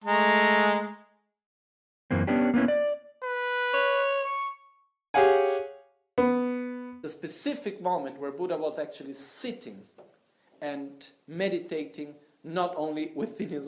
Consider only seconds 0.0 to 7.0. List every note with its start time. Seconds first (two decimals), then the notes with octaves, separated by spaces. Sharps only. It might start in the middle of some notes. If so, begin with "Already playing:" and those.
0.04 G#3 A3 A#5
2.11 F#2 E3 A#3 C4
2.27 B3 C#4 D4 G4
2.54 A#3 B3 C#4 E4
2.68 D5
3.24 B4
3.73 C#5
4.25 C#6
5.14 G4 G#4 C#5 F5 F#5 G#5
6.18 B3